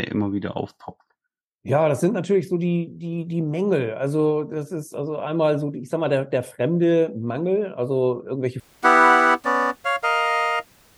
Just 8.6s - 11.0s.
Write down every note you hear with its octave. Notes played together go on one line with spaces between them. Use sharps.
B3 E4 G4 F#5
B3 C#4 D5
C#5 F5
A#4 D#5 F5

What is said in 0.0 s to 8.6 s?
immer wieder aufpoppt? Ja, das sind natürlich so die, die, die Mängel. Also, das ist also einmal so, ich sag mal, der, der fremde Mangel, also irgendwelche